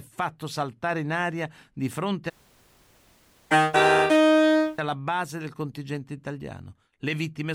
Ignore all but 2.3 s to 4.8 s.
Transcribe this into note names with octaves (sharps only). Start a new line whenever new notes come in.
D#3
E2 D#3 G4
D#4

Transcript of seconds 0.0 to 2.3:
fatto saltare in aria di fronte